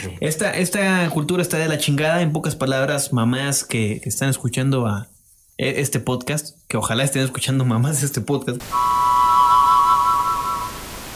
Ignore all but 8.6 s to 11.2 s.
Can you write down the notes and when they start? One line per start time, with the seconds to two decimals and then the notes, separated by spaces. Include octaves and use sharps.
8.72 B5 C#6 E6